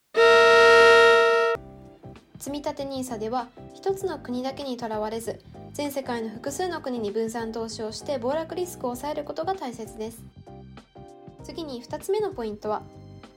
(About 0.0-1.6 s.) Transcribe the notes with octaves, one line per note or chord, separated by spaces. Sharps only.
A#4 E5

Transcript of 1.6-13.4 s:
積立 NISA では一つの国だけにとらわれず 全世界の複数の国に分散投資をして暴落リスクを抑えることが大切です。次に2つ目のポイントは